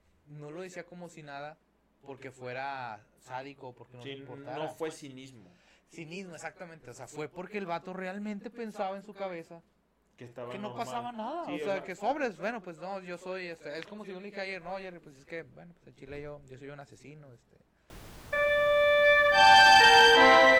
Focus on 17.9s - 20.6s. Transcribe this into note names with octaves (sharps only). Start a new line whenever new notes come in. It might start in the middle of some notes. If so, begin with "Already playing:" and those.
D5
G5 A5 G6
A#4
C4 E4 B6